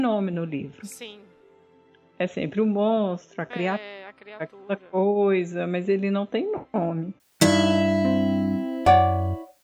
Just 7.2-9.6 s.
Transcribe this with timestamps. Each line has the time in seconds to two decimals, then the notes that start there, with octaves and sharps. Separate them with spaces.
7.41 G2 D#4 E4 E5
8.05 C4
8.86 F#2 C#5 D5 F#5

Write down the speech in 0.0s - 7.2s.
nome no livro. Sim. É sempre o monstro, a criatura. É, criatura. coisa, mas ele não tem nome.